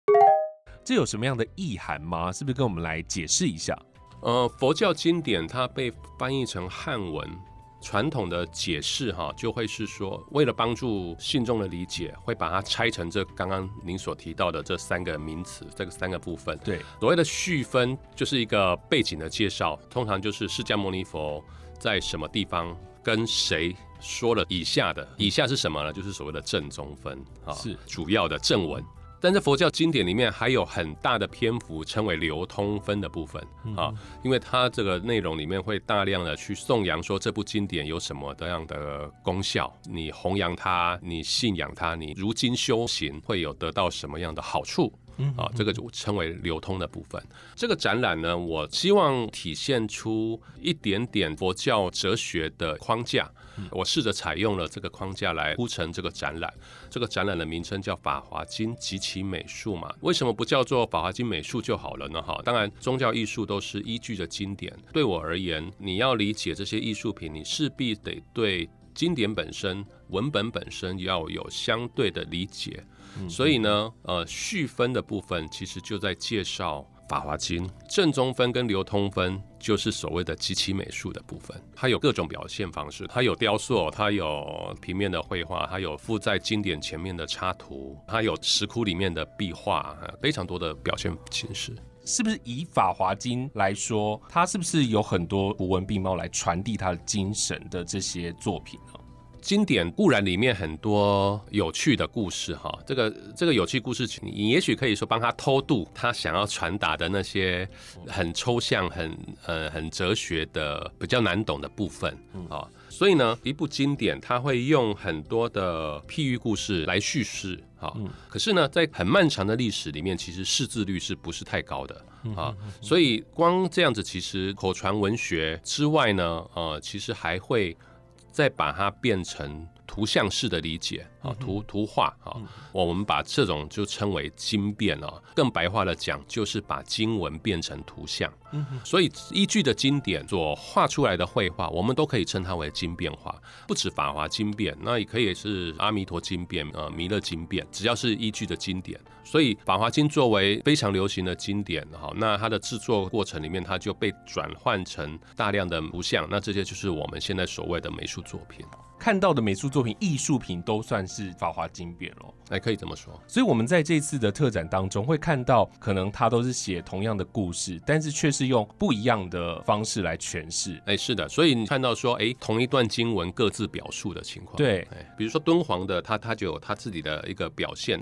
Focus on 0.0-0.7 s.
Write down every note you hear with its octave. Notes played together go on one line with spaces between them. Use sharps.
G#4
F5
G5
D#5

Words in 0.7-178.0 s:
这有什么样的意涵吗？是不是跟我们来解释一下？呃，佛教经典它被翻译成汉文，传统的解释哈，就会是说，为了帮助信众的理解，会把它拆成这刚刚您所提到的这三个名词，这个三个部分。对，所谓的序分就是一个背景的介绍，通常就是释迦牟尼佛在什么地方跟谁说了以下的，以下是什么呢？就是所谓的正宗分啊，是主要的正文。但在佛教经典里面，还有很大的篇幅称为流通分的部分啊，因为它这个内容里面会大量的去颂扬说这部经典有什么这样的功效，你弘扬它，你信仰它，你如今修行会有得到什么样的好处。啊，这个就称为流通的部分。这个展览呢，我希望体现出一点点佛教哲学的框架。我试着采用了这个框架来铺成这个展览。这个展览的名称叫《法华经及其美术》嘛？为什么不叫做《法华经美术》就好了呢？哈，当然，宗教艺术都是依据着经典。对我而言，你要理解这些艺术品，你势必得对经典本身、文本本身要有相对的理解。所以呢，呃，序分的部分其实就在介绍法华经》，正中分跟流通分就是所谓的极其美术的部分，它有各种表现方式，它有雕塑，它有平面的绘画，它有附在经典前面的插图，它有石窟里面的壁画，非常多的表现形式。是不是以《法华经》来说，它是不是有很多图文并茂来传递它的精神的这些作品呢？经典固然里面很多有趣的故事哈，这个这个有趣故事，你也许可以说帮他偷渡他想要传达的那些很抽象、很呃很哲学的比较难懂的部分啊。所以呢，一部经典它会用很多的譬喻故事来叙事哈。可是呢，在很漫长的历史里面，其实识字率是不是太高的啊？所以光这样子，其实口传文学之外呢，呃，其实还会。再把它变成图像式的理解啊，图图画啊，我们把这种就称为经变啊。更白话的讲，就是把经文变成图像。所以依据的经典所画出来的绘画，我们都可以称它为经变画。不止法华经变，那也可以是阿弥陀经变、呃弥勒经变，只要是依据的经典。所以法华经作为非常流行的经典，哈，那它的制作过程里面，它就被转换成大量的图像。那这些就是我们现在所谓的美术作品。看到的美术作品、艺术品都算是法华经变咯。哎，可以这么说。所以，我们在这次的特展当中会看到，可能他都是写同样的故事，但是却是用不一样的方式来诠释。哎，是的。所以你看到说，哎，同一段经文各自表述的情况。对，比如说敦煌的，他他就有他自己的一个表现。